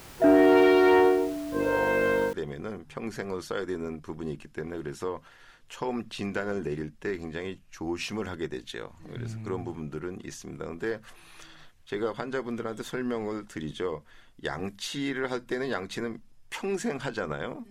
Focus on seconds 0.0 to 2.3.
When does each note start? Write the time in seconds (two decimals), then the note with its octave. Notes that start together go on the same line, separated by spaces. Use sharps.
0.22 D4 F#4 A#4 E5
1.53 G1 A#4 C5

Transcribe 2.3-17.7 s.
되면은 평생을 써야 되는 부분이 있기 때문에 그래서 처음 진단을 내릴 때 굉장히 조심을 하게 되죠. 그래서 음. 그런 부분들은 있습니다. 그런데 제가 환자분들한테 설명을 드리죠. 양치를 할 때는 양치는 평생 하잖아요.